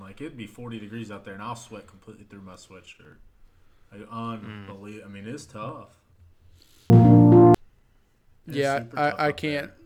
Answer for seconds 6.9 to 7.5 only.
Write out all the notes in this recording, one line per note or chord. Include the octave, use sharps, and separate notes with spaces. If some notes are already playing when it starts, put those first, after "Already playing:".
Already playing: A#2 F3 A#3
D4
F4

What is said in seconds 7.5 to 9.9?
Yeah, I, I can't.